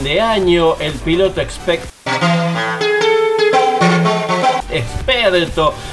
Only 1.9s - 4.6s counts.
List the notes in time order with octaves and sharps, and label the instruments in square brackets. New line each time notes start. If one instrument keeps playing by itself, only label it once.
[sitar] B2
E3
A2
G#4
A4
G#4
B3
E3
G#3
F3
B3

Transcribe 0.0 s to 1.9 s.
de año, el piloto expe-